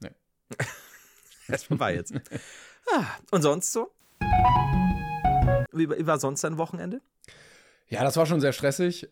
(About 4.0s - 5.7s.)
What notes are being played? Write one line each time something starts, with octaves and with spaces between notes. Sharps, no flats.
G#2 G#5
F#2 F#5
G#2
B2 B5
C#3 G#5
F#3
D#3
C#3 F#5
B2
C#5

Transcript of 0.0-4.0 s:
Nee. Das ist vorbei jetzt. ah, und sonst so?